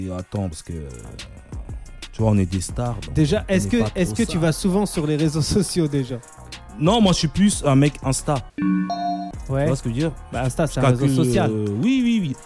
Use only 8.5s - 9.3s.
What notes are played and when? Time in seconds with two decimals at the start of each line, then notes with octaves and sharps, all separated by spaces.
8.58 F#3 D4
8.90 F5